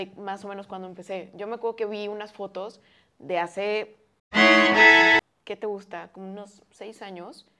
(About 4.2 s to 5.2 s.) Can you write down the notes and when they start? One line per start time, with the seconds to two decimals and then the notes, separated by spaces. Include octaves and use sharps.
4.33 A3 D#4 E4 C#5 F#5 C6
4.73 E4 A4 E5 F#5 G#5 A#5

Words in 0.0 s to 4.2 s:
de más o menos cuando empecé. Yo me acuerdo que vi unas fotos de hace,